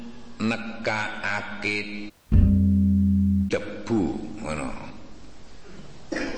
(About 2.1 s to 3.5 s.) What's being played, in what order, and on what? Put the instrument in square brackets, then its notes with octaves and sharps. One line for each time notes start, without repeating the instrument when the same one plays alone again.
[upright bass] F2 G3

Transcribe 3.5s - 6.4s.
debu. Ngono.